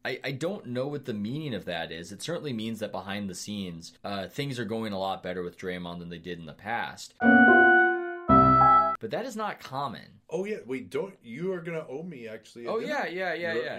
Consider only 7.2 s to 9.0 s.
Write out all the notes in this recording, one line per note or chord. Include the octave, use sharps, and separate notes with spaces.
A#3 B3 C#4 F#5
F4
C2 E5
G#5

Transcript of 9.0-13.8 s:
But that is not common. Oh yeah, wait, don't you are gonna owe me actually? Oh, yeah, yeah, yeah, You- yeah.